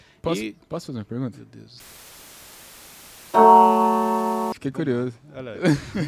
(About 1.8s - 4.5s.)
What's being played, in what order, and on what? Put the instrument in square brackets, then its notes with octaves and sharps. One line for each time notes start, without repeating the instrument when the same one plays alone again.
[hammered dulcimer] F#3 A3